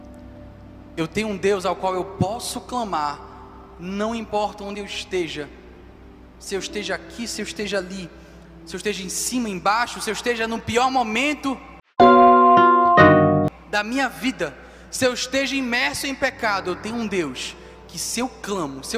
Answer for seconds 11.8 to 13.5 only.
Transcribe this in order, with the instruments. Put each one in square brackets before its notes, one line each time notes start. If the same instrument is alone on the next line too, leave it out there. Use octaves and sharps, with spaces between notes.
[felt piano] B3 F#4 C#5 [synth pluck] F5 [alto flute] C6
[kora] F4
[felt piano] G1 [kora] D#3 F#4 D#5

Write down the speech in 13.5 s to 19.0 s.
da minha vida, se eu esteja imerso em pecado, eu tenho um Deus que, se eu clamo, se